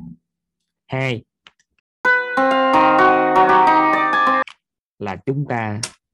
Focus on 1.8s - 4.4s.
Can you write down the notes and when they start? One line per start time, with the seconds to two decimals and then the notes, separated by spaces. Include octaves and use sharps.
2.05 B4
2.37 C4
2.51 F5
2.73 D#3
2.98 F#4
3.36 F#3
3.49 G4
3.67 D#4
3.93 D5
4.13 G#5
4.27 C4